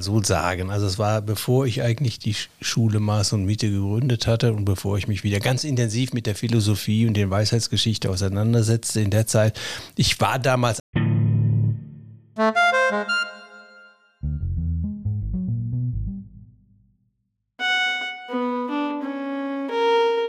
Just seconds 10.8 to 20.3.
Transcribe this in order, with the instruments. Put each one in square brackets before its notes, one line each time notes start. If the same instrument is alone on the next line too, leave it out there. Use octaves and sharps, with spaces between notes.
[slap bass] A2 D3 E3 F3
[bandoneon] A3
F5
C5
G#3
F6
[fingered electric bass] D2
F1
E2
G#3
G#2
G#1
F#3
A#2
B2
G#1
G3
[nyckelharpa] F#5
B3
D4
C#4
A#4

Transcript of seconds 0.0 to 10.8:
so sagen. Also es war, bevor ich eigentlich die Schule Maß und Miete gegründet hatte und bevor ich mich wieder ganz intensiv mit der Philosophie und den Weisheitsgeschichte auseinandersetzte in der Zeit. Ich war damals